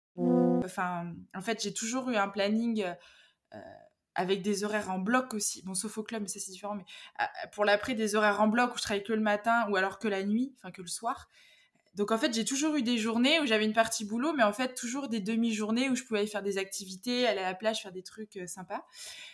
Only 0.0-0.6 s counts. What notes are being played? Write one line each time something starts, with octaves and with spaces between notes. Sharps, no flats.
F3 B3